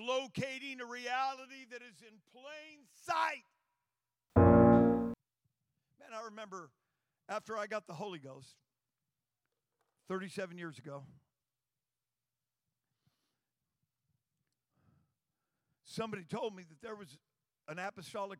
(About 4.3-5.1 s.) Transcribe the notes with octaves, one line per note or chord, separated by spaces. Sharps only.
A#1 A#2 A#3 C#4